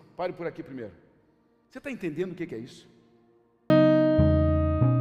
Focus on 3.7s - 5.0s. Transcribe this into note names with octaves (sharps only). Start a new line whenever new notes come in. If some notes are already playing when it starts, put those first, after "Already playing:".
Already playing: C#3 F#3 B3 D#4
E2 C#3 G#3 C#4
B2 A#3 C#4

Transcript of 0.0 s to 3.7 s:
Pare por aqui primeiro. Você está entendendo o que é isso?